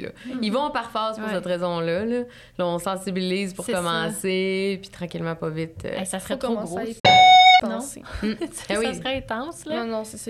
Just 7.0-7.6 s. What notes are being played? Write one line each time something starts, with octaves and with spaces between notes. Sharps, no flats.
F#5